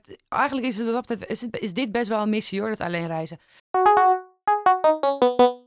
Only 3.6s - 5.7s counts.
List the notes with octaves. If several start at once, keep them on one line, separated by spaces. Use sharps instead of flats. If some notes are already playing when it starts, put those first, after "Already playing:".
F#4
G#4
F#4
G#4
F#4
D#4
C#4
B3
B3